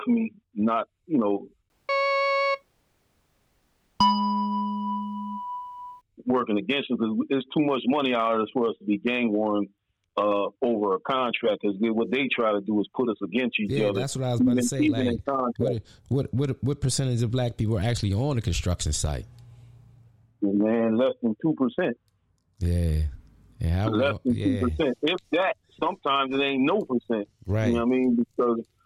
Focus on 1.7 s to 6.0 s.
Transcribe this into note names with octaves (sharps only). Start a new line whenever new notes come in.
C#5
G#3 B5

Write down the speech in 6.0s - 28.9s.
working against us because there's too much money out of this for us to be gang warring uh, over a contract. Because what they try to do is put us against each other. Yeah, other. that's what I was about to say. even Like, what, what what what percentage of black people are actually on the construction site? man, less than two percent. Yeah, yeah, less than two yeah, percent. If that, sometimes it ain't no percent. right. You know what I mean? Because